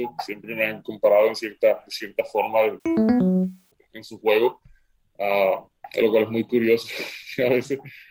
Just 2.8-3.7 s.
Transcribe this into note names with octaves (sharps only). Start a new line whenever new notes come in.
E4
A3
B3
F#3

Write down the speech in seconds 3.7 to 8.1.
en su juego, uh, lo cual es muy curioso a veces.